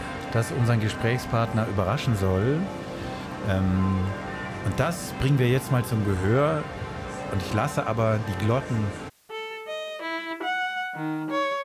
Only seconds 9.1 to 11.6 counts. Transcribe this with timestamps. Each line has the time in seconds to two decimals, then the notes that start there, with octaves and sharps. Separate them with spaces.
9.31 A4
9.68 D#5
10.02 E4
10.43 F#5
10.95 D#3
11.31 C#5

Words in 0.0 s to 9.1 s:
das unseren Gesprächspartner überraschen soll. Ähm, und das bringen wir jetzt mal zum Gehör. Und ich lasse aber die Glocken